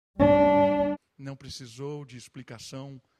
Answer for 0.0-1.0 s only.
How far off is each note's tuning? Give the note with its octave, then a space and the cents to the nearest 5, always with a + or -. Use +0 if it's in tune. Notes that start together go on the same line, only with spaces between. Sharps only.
G3 +0 D4 -20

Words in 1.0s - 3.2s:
não precisou de explicação